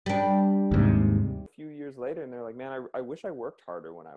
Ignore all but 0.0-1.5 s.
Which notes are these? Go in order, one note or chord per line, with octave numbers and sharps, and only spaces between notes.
G3 D4
D#2 G#2 C3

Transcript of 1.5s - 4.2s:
few years later and they're like man i, I wish i worked harder when i